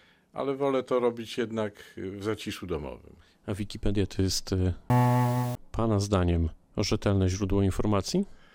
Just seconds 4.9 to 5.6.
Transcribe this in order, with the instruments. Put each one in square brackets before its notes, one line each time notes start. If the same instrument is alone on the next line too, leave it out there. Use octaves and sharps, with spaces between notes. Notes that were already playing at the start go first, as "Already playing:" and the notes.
Already playing: [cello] B2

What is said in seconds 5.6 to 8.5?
pana zdaniem rzetelne źródło informacji?